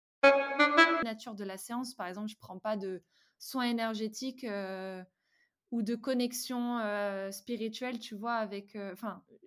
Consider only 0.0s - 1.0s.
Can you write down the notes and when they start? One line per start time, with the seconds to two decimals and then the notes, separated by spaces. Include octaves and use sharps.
0.23 C#4
0.59 D4
0.78 E4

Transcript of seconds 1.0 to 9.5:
nature de la séance. Par exemple, je prends pas de soins énergétiques, heu, ou de connexion, heu, spirituelle, tu vois, avec, enfin,